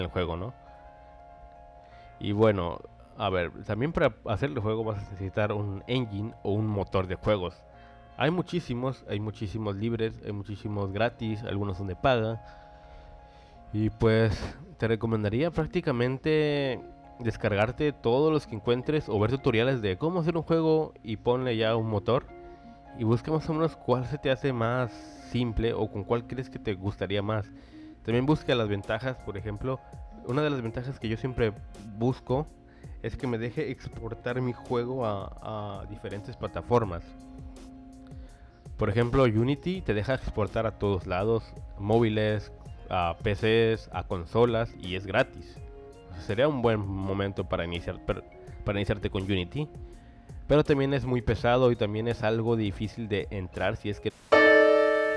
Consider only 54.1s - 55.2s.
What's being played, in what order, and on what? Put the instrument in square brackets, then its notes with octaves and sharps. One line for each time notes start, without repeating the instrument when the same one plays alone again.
[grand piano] D#4 A4 D5